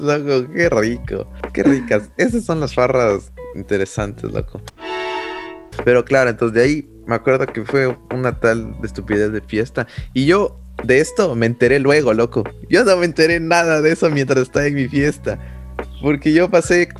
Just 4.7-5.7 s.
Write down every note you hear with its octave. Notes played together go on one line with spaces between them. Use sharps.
E4 F#4 A4 A5 A#5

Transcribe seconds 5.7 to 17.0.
Pero claro, entonces de ahí me acuerdo que fue una tal de estupidez de fiesta. Y yo de esto me enteré luego, loco. Yo no me enteré nada de eso mientras estaba en mi fiesta. Porque yo pasé